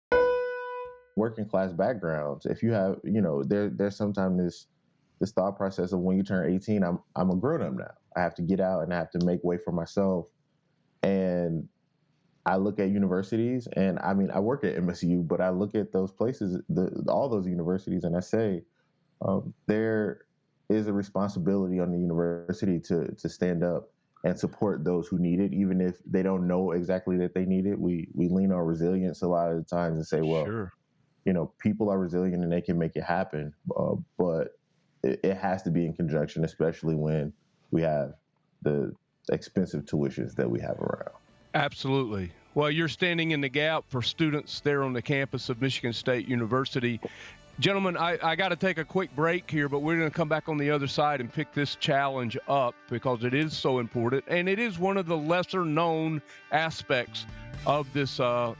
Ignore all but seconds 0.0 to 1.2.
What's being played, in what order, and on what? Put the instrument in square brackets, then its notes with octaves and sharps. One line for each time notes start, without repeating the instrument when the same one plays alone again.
[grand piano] B4